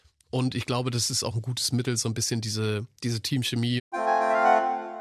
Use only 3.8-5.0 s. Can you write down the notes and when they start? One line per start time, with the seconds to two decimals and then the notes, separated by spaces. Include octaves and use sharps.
3.93 A3 C4 F4 G5
4.07 G#5
4.20 G5
4.29 E5
4.34 F5
4.44 F#5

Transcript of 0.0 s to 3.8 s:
Und ich glaube, das ist auch ein gutes Mittel, so ein bisschen diese, diese Teamchemie